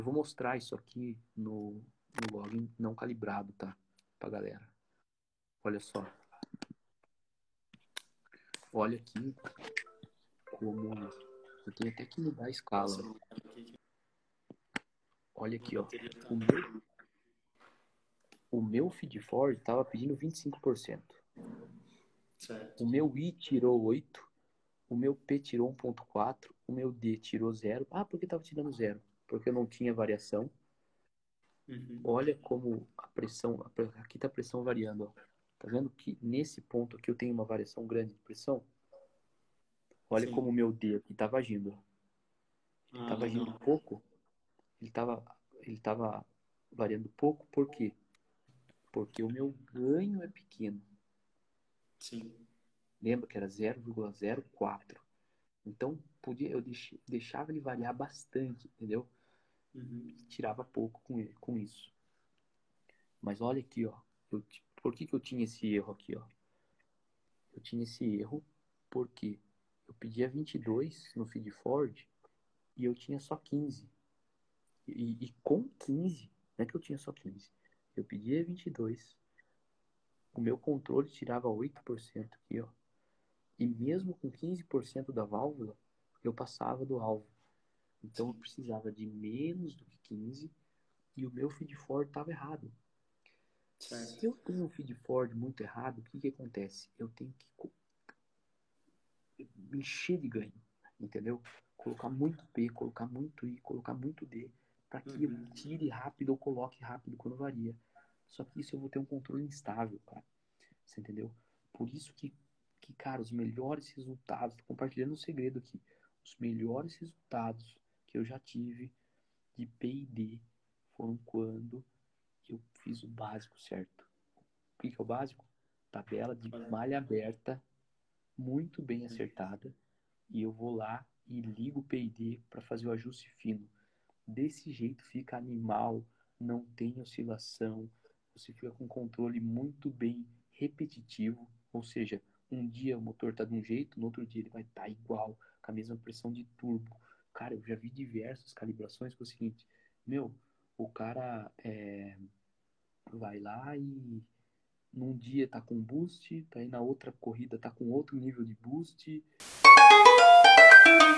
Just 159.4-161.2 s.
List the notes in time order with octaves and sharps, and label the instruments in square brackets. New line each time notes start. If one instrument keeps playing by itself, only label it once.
[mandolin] C#6
G#5
G#4
B4
F5
G5
E5
G6
E4
D#4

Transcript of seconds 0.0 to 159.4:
vou mostrar isso aqui no, no login não calibrado, tá? Pra galera. Olha só. Olha aqui como. Eu tenho até que mudar a escala. Olha aqui, ó. O meu, o meu feed forward estava pedindo 25%. Certo. O meu I tirou 8. O meu P tirou 1.4. O meu D tirou 0. Ah, por que estava tirando 0? Porque eu não tinha variação. Uhum. Olha como a pressão. Aqui está a pressão variando. Ó. Tá vendo que nesse ponto aqui eu tenho uma variação grande de pressão? Olha Sim. como o meu D aqui estava agindo. Ele estava ah, agindo pouco. Ele estava ele tava variando pouco, por quê? Porque o meu ganho é pequeno. Sim. Lembra que era 0,04. Então, podia, eu deixava ele variar bastante, entendeu? Uhum. Tirava pouco com, ele, com isso. Mas olha aqui, ó. Eu Por que, que eu tinha esse erro aqui, ó? Eu tinha esse erro porque eu pedia 22 no feed forward e eu tinha só 15. E, e com 15, não é que eu tinha só 15. Eu pedia 22. O meu controle tirava 8% aqui, ó. E mesmo com 15% da válvula, eu passava do alvo. Então eu precisava de menos do que 15 e o meu feed forward estava errado. Certo. Se eu tenho um feed forward muito errado, o que, que acontece? Eu tenho que me encher de ganho, entendeu? Colocar muito P, colocar muito I, colocar muito D, para que uhum. eu tire rápido ou coloque rápido quando varia. Só que isso eu vou ter um controle instável, cara. Você entendeu? Por isso que, que cara, os melhores resultados, tô compartilhando um segredo aqui, os melhores resultados que eu já tive de P&D foram quando eu fiz o básico certo. O que, que é o básico? Tabela de malha aberta, muito bem acertada, e eu vou lá e ligo o P&D para fazer o ajuste fino. Desse jeito fica animal, não tem oscilação, você fica com controle muito bem repetitivo, ou seja, um dia o motor está de um jeito, no outro dia ele vai estar tá igual, com a mesma pressão de turbo. Cara, eu já vi diversas calibrações com o seguinte, meu, o cara é, vai lá e num dia tá com boost, aí na outra corrida tá com outro nível de boost.